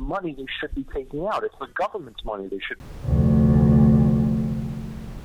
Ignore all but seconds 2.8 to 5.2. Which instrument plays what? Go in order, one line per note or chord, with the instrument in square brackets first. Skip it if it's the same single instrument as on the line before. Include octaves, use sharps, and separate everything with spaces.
[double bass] F1 D2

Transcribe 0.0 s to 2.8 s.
money they should be taking out. It's the government's money they should